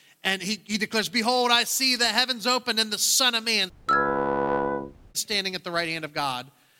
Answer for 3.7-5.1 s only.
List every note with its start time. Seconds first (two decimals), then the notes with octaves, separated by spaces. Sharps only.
3.89 C#2 B4 E6 F6 G#6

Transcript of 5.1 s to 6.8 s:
standing at the right hand of God,